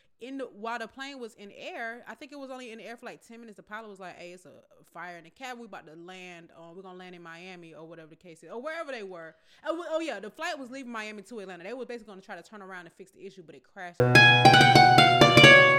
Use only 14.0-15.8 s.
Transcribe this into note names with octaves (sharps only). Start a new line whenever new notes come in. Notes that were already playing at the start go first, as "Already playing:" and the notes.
Already playing: B2
G#5
G5
F#5
G5
F#5
F5
D5
D5
C#5